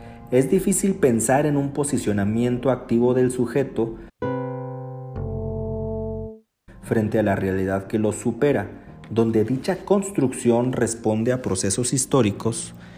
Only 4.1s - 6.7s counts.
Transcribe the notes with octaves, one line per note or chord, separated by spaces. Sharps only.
C3 B4
F#1 A3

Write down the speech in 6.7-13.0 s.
frente a la realidad que lo supera, donde dicha construcción responde a procesos históricos